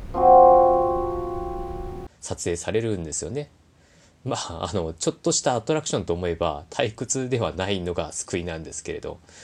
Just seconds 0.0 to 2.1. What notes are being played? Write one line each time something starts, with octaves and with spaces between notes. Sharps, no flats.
F3 C4 F#4